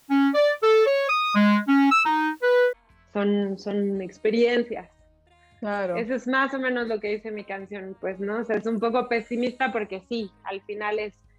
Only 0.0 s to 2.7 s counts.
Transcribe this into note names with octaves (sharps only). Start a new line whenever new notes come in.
C#4
D5
A4
C#5
D#6
G#3
C#4
E6
D#4
B4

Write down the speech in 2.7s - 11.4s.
son, son experiencias. Claro. Eso es más o menos lo que dice mi canción, pues, ¿no? O sea, es un poco pesimista porque sí, al final es